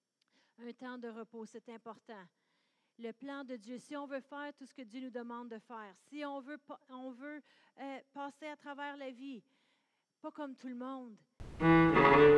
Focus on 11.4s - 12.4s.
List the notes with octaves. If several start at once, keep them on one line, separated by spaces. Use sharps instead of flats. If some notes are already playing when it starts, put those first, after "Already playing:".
E3
D3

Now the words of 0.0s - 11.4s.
Un temps de repos, c'est important. Le plan de Dieu, si on veut faire tout ce que Dieu nous demande de faire, si on veut, on veut euh, passer à travers la vie, pas comme tout le monde,